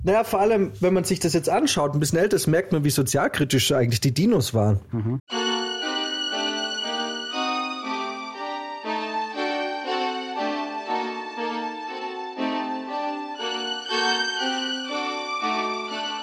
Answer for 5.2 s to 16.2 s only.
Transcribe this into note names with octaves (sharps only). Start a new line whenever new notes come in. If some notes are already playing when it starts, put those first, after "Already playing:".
A#3 F#4 A4 F#6
C4 D#4 G4 F#6
A3 D4 G4
A#3 D#4 G4
C4 D#4 F#4 D#6
A3 C4 G4 D6
D4 G4 A#5
A3 D#4 A4 A5
D4 F#4 A4 G5
C4 F#4 A4 F#5
A3 D4 G4 A5
A#3 D#4 F#4 A4
A#3 D#4 A4
C4 F#4 A4
A3 C4 D#4 G4 A5
D4 G4 A5
A#3 F#4 A4 F#6
A#3 F#4 A4 G6
C4 G4 F#6
D4 F#4 A4 D6
A3 D#4 F#4 A4
A3 D4 A4 F#6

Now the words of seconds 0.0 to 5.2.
Naja, vor allem, wenn man sich das jetzt anschaut, ein bisschen älter ist, merkt man, wie sozialkritisch eigentlich die Dinos waren.